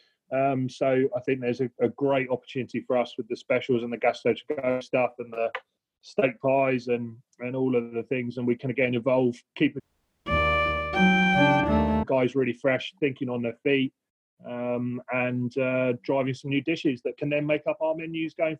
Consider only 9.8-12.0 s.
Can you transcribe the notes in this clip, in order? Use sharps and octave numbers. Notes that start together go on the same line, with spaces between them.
D#2 D5
F#3 G5
C#3 D4
D#2 A3